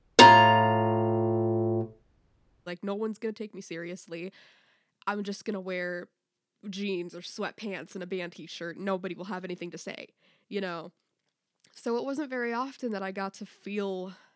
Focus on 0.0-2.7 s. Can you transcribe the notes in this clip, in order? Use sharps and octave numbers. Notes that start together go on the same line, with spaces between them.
A2 F4 A#5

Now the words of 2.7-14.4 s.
like, no one's gonna take me seriously. I'm just gonna wear jeans or sweatpants and a band t shirt. Nobody will have anything to say, you know? So it wasn't very often that I got to feel